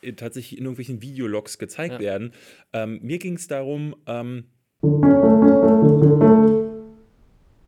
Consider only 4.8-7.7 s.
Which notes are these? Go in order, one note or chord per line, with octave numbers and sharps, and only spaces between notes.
D3
C#4
A3
C#4
A3
D3
D3
A3